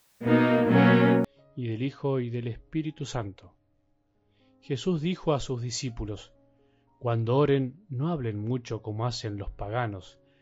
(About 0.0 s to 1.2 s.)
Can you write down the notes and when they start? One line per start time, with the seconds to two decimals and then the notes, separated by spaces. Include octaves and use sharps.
0.23 B2 A#3 D#4
0.70 B2 F#3 A#3 C#4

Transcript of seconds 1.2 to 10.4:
y del Hijo, y del Espíritu Santo. Jesús dijo a sus discípulos, Cuando oren, no hablen mucho como hacen los paganos,